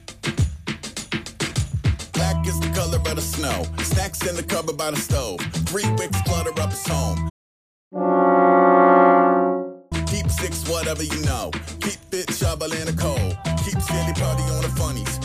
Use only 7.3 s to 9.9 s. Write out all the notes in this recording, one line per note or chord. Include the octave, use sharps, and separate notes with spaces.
F3 F#3 C#4 D4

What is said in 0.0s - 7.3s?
Snow. Snacks in the cupboard by the stove. Three wicks clutter up his home.